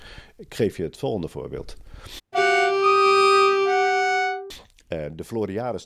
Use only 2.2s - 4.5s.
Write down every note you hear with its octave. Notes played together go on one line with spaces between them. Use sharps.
F#4 G4 F5 F#5
D#6
F#5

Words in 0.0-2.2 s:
Ik geef je het volgende voorbeeld.